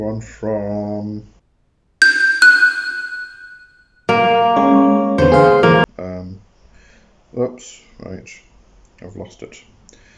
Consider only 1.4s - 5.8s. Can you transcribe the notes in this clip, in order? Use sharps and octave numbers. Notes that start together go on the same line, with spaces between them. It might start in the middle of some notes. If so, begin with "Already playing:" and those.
G6
F#6
A#3
G#3 C#4 C#5
E2 D3 B3 C5
G#4 F5 C6
E3 A#3